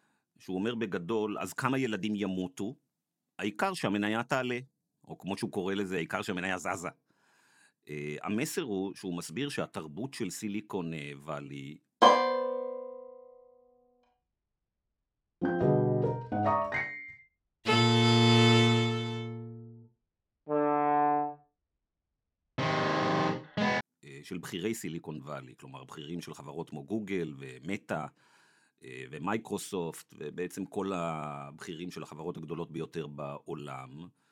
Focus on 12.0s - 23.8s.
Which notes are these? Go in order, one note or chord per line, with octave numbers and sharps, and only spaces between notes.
B3 C5 D5
F3 C4 G6
B2 D3 G3 G#4 D#5
A#4
G#2 G#3 F#5
D5 E5 A#5 C#6 D#6
A#6 C7 C#7
A#2 A4
D3
C3 D#3
G#3 B3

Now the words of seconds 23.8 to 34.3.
אה, של בכירי סיליקון וואלי, כלומר בכירים של חברות כמו גוגל ומטא, אה, ומייקרוסופט, ובעצם כל הבכירים של החברות הגדולות ביותר בעולם,